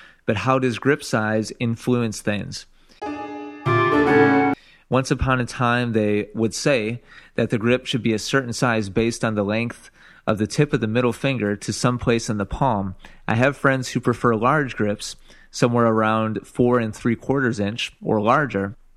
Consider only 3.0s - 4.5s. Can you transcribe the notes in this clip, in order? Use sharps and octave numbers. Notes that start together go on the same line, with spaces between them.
D4 G#4
C3 F4 D6
D#2 D4 A4
A2 C#3 C#4 F#5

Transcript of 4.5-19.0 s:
Once upon a time, they would say that the grip should be a certain size based on the length of the tip of the middle finger to some place in the palm. I have friends who prefer large grips, somewhere around four and three quarters inch or larger.